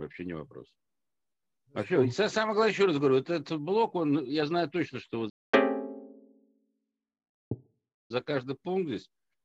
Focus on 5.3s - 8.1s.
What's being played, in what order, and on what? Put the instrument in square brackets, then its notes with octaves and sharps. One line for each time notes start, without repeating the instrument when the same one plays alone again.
[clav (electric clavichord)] A3 C4 C#4 G4 G#4